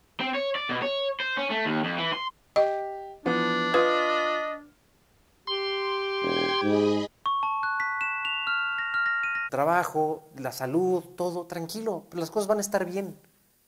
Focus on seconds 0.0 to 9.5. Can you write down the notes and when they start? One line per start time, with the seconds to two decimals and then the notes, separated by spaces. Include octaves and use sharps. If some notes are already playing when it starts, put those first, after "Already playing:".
0.20 C4
0.35 C#5
0.55 D5
0.69 B2
0.82 C#5
1.20 C5
1.37 C#4
1.50 A3
1.65 D#2
1.84 F2
1.98 E3
2.13 C6
2.56 G4 D#5
3.25 E3 F3 B3 D4
3.74 F4 B4 D#5 D#6
5.47 G4 C6
6.22 E1 G5 G#6
6.63 G#2 G#4 D#5 B5
7.26 C#6
7.43 A5
7.63 F#6
7.80 B6
8.01 E7
8.25 F7
8.47 F6
8.78 A#6
8.94 F6
9.06 A#6
9.23 D#7
9.35 A#6